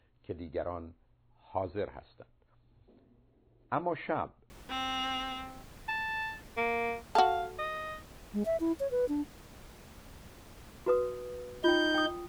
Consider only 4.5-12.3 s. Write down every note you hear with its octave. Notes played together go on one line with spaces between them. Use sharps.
C4
A5
A#3
F#4 A4 F5
D#5
G#3
E5
E4
C#5
B4
D4
F#4 B4 D#6
D#4 F4 G5 G6
G5 D#6